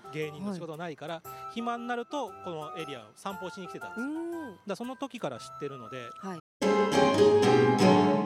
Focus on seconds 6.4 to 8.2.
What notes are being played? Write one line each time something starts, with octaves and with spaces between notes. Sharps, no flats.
G3 A3 G#4 C5
G#3 C4 C#4 G#4 D5 G5
D#4 G#4
B2 G#3 C4 G4 G#4 G5
D3 D#3 F#3 G#3 A3 C#4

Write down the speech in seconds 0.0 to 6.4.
芸人の仕事ないから、暇になるとこのエリアを散歩しに来てたんですだその時から知ってるので、はい。